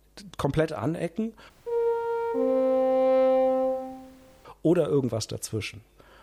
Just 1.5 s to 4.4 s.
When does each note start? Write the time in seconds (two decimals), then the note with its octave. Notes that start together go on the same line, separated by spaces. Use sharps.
1.67 A#4
2.35 C4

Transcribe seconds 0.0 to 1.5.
komplett anecken